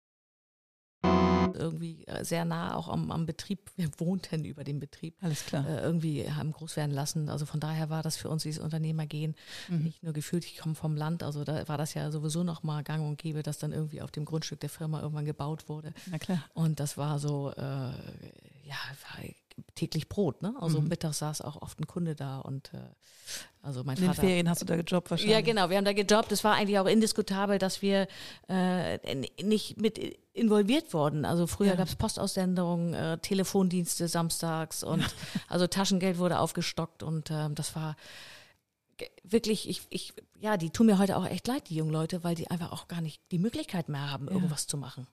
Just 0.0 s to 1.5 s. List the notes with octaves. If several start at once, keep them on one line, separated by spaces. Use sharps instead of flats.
F2 F#3 B3 E4 C5 C6